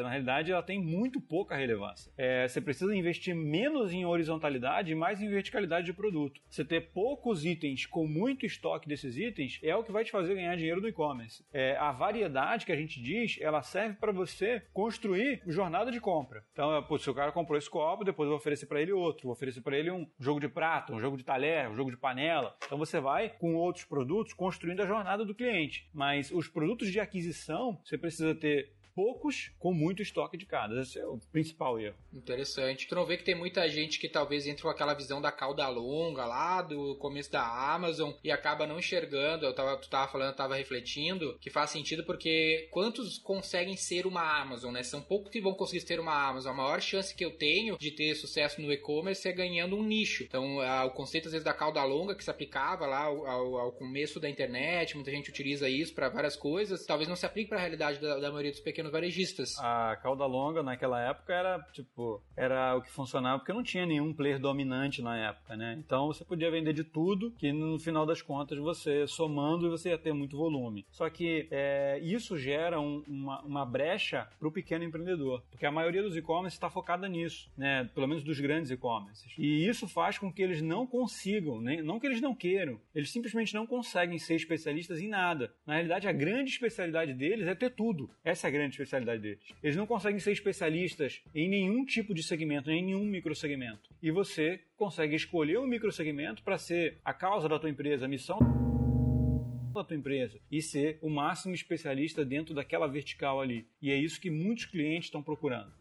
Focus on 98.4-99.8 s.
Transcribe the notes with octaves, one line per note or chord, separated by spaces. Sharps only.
D2 B2 A#3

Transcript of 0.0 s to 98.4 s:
Na realidade, ela tem muito pouca relevância. É, você precisa investir menos em horizontalidade e mais em verticalidade de produto. Você ter poucos itens com muito estoque desses itens é o que vai te fazer ganhar dinheiro no e-commerce. É, a variedade que a gente diz, ela serve para você construir jornada de compra. Então, é, se o cara comprou esse copo, depois eu vou oferecer para ele outro, vou oferecer para ele um jogo de prato, um jogo de talher, um jogo de panela. Então, você vai com outros produtos construir construindo a jornada do cliente. Mas os produtos de aquisição, você precisa ter poucos com muito estoque de cada. Esse é o principal erro. Interessante. Tu não vê que tem muita gente que talvez entre com aquela visão da cauda longa lá do começo da Amazon e acaba não enxergando. Eu tava, tu tava falando, eu tava refletindo, que faz sentido porque quantos conseguem ser uma Amazon, né? São poucos que vão conseguir ser uma Amazon. A maior chance que eu tenho de ter sucesso no e-commerce é ganhando um nicho. Então, o conceito às vezes da cauda longa que se aplicava lá ao, ao, ao começo da internet, muita gente utiliza isso para várias coisas, talvez não se aplique para a realidade da, da maioria dos pequenos pequenos varejistas. A cauda longa naquela época era tipo, era o que funcionava porque não tinha nenhum player dominante na época, né? Então você podia vender de tudo, que no final das contas você somando você ia ter muito volume. Só que é, isso gera um, uma, uma brecha para o pequeno empreendedor, porque a maioria dos e-commerce está focada nisso, né? Pelo menos dos grandes e-commerces. E isso faz com que eles não consigam, nem, não que eles não queiram, eles simplesmente não conseguem ser especialistas em nada. Na realidade, a grande especialidade deles é ter tudo. Essa é a grande especialidade deles. Eles não conseguem ser especialistas em nenhum tipo de segmento, em nenhum microsegmento. E você consegue escolher um microsegmento para ser a causa da tua empresa, a missão